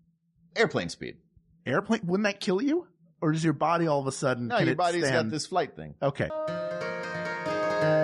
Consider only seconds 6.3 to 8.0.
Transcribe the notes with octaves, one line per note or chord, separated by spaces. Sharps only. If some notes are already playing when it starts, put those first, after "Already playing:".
Already playing: D#4
F3
C5
A#3 A#4 C#5
C5 D#5
F3
A#4 C#5
D#4 G#4 C5
C#5
G#4 C5
D#3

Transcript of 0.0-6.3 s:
airplane speed. Airplane, wouldn't that kill you? Or does your body all of a sudden, No, your body's stand- got this flight thing. Okay,